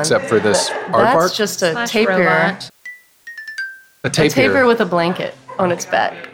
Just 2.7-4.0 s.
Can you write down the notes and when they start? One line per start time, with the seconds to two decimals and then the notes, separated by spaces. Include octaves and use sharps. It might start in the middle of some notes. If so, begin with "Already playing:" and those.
2.85 B6
3.27 A#6
3.38 A6
3.48 A6
3.58 G6